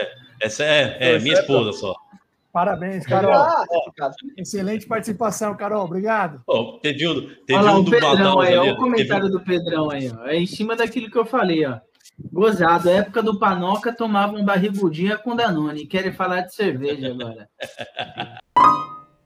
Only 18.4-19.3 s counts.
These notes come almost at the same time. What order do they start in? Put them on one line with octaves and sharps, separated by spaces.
B5 C6 D#6